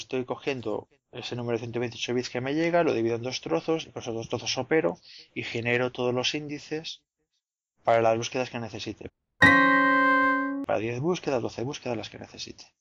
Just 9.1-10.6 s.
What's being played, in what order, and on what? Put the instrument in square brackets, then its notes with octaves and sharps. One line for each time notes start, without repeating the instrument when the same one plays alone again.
[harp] C#4 [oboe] C5 [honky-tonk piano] A#6 B6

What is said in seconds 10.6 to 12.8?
Para 10 búsquedas, 12 búsquedas, las que necesite.